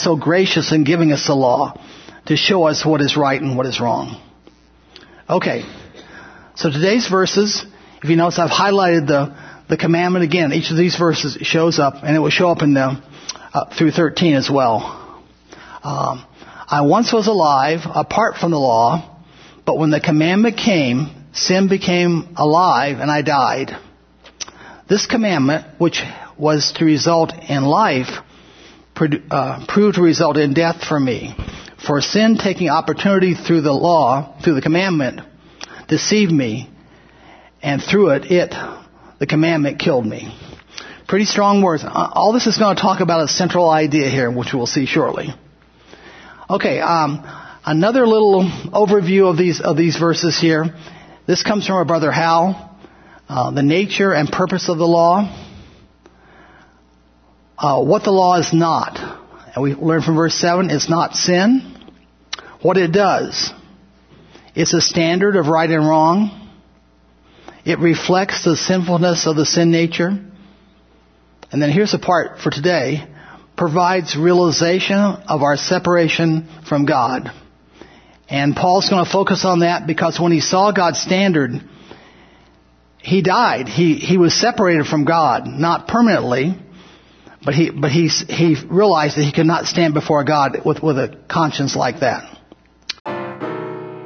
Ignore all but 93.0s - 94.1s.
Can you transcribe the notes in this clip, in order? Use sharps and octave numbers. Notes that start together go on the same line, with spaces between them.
G#2 C3 G3 F4 D5 A5
B2 D#3 E3 A3 D#4 F#4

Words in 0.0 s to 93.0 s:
so gracious in giving us the law to show us what is right and what is wrong. Okay, so today's verses, if you notice, I've highlighted the, the commandment again. Each of these verses shows up, and it will show up in the, uh, through 13 as well. Um, I once was alive apart from the law, but when the commandment came, sin became alive and I died. This commandment, which was to result in life, uh, proved to result in death for me. For sin taking opportunity through the law, through the commandment, deceived me, and through it, it, the commandment, killed me. Pretty strong words. All this is going to talk about a central idea here, which we'll see shortly. Okay, um, another little overview of these of these verses here. This comes from our brother Hal. Uh, the nature and purpose of the law. Uh, what the law is not. And we learn from verse 7, it's not sin. What it does. It's a standard of right and wrong. It reflects the sinfulness of the sin nature. And then here's the part for today. Provides realization of our separation from God. And Paul's going to focus on that because when he saw God's standard, he died. He, he was separated from God, not permanently, but he, but he, he realized that he could not stand before God with, with a conscience like that.